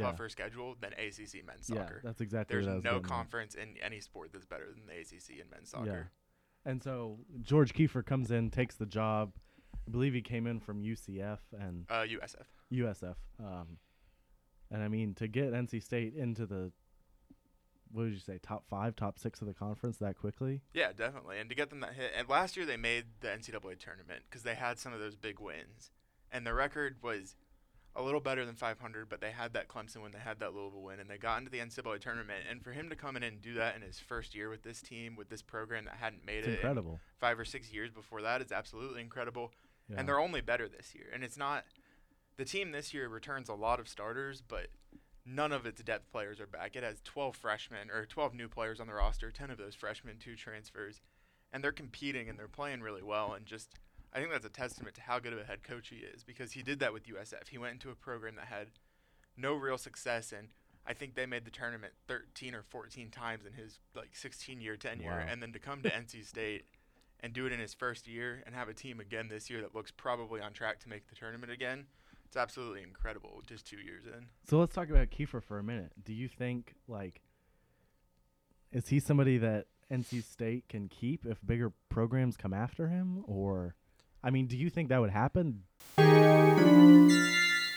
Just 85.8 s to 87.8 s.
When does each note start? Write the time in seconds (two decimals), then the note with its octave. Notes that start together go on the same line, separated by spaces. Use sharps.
85.98 D#3 D#4 G4 G#4 G#5 C#6
86.57 F3 D4 B5
87.09 F6 A6 B6 C7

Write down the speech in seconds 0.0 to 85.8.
tougher schedule than ACC men's soccer. yeah, that's exactly There's what I was no getting at. conference in any sport that's better than the ACC in men's soccer. And so George Kiefer comes in, takes the job. I believe he came in from UCF and Uh, USF. USF. Um, and I mean, to get NC State into the, what did you say, top five, top six of the conference that quickly? Yeah, definitely. And to get them that hit, and last year they made the NCAA tournament because they had some of those big wins, and the record was a little better than 500, but they had that Clemson win, they had that Louisville win, and they got into the NCAA tournament. And for him to come in and do that in his first year with this team, with this program that hadn't made It's it in incredible. five or six years before that, is absolutely incredible. Yeah. And they're only better this year. And it's not the team this year returns a lot of starters, but none of its depth players are back. It has 12 freshmen or 12 new players on the roster, 10 of those freshmen, two transfers, and they're competing and they're playing really well. And just, I think that's a testament to how good of a head coach he is because he did that with USF. He went into a program that had no real success and I think they made the tournament 13 or 14 times in his like 16 year tenure, Wow. and then to come to NC State and do it in his first year and have a team again this year that looks probably on track to make the tournament again. It's absolutely incredible just two years in. So let's talk about Kiefer for a minute. Do you think like is he somebody that NC State can keep if bigger programs come after him or I mean, do you think that would happen?